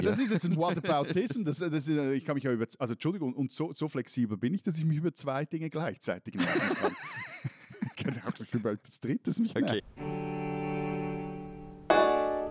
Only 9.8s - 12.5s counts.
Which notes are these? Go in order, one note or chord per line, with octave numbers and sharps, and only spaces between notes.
D3 F#3 G4
A3 D4 F#4 G#4 D5 D#5